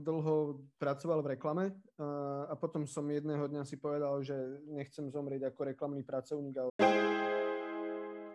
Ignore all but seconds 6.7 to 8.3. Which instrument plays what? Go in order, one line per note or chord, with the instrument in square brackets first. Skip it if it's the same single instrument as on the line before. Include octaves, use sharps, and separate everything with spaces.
[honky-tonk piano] G#3 E4 G#4 C5 G5